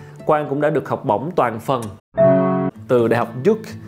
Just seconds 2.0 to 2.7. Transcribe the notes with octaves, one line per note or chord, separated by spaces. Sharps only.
C#3 F#3 E5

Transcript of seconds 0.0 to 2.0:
Quang cũng đã được học bổng toàn phần